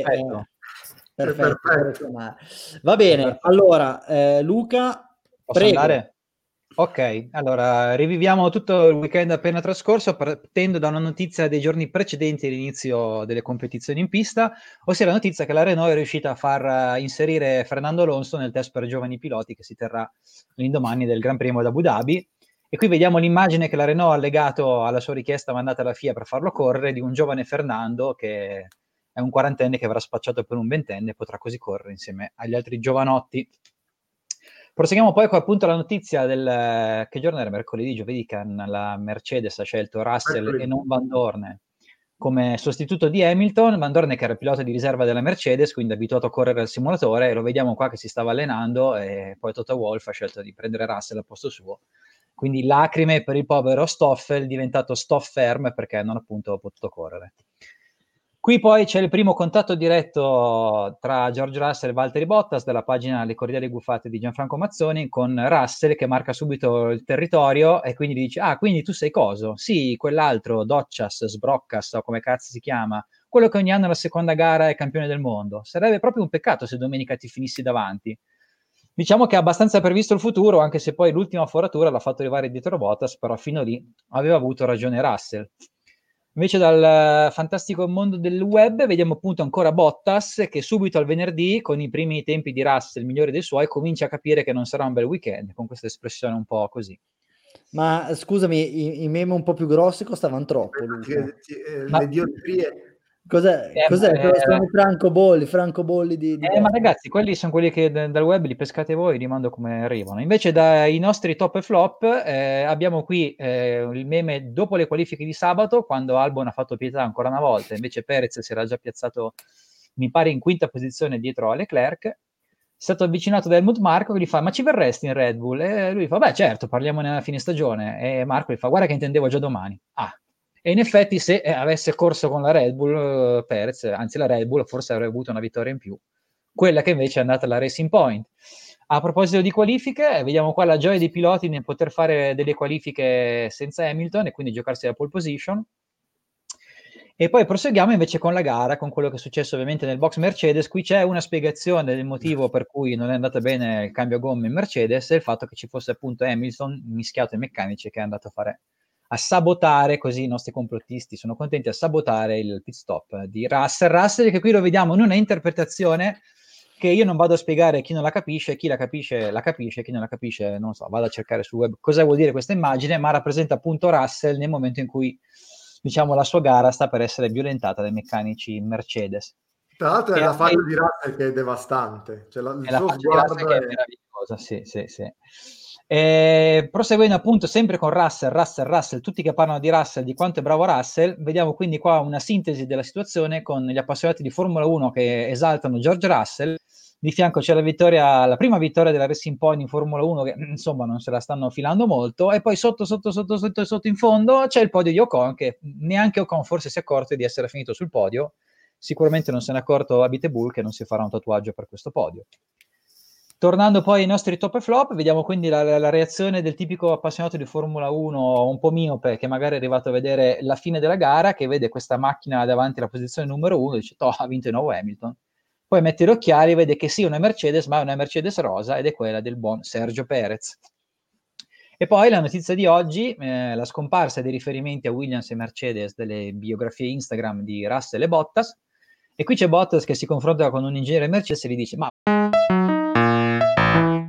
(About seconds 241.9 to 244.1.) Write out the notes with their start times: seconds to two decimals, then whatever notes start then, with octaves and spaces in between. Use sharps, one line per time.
242.07 G#3
242.33 E5
242.50 F#3
242.68 D#4
242.95 A#2
243.41 E5
243.57 A1
243.75 E3